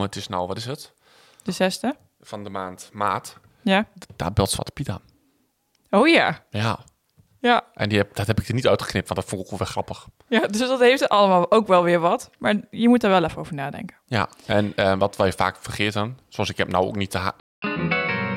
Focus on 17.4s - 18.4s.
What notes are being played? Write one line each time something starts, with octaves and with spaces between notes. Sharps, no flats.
G#3 D4
E2 F3
B4 C#5 E5 F#5
B1 G2 A#4 C5 C#5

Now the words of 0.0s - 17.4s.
Het is nou, wat is het? de zesde. Van de maand maart. Ja. Daar belt Zwarte Piet aan. Oh ja. Ja. Ja. En die heb, dat heb ik er niet uitgeknipt, want dat vond ik wel grappig. Ja, dus dat heeft allemaal ook wel weer wat. Maar je moet er wel even over nadenken. Ja, en eh, wat wij vaak vergeten, zoals ik heb nou ook niet de, ha-